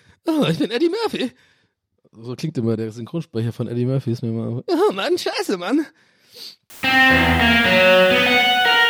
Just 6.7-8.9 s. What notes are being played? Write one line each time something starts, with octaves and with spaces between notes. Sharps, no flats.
C4
E2
A#3
F#3
B3
F#5
A#4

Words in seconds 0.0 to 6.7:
Oh, ich bin Eddie Murphy. So klingt immer der Synchronsprecher von Eddie Murphy. Ist mir immer, oh Mann, scheiße, Mann.